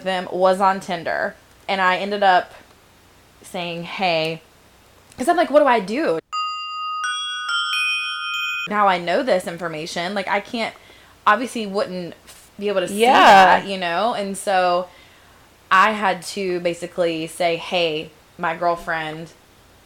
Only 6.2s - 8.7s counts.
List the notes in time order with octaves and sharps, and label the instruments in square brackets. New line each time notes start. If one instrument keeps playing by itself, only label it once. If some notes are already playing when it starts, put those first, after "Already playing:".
[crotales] D#6
F#6
F6
D#7
G7